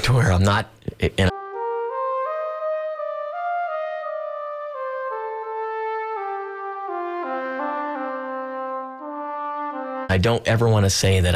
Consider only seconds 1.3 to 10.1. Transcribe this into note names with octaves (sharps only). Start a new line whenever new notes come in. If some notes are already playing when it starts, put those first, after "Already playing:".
Already playing: G4
A#4
C5
D#5
D#5
D5
F5
D#5
D5
C5
A4
A4
G4
F4
C4
D4
C4
D4
C4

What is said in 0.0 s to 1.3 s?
to where I'm not and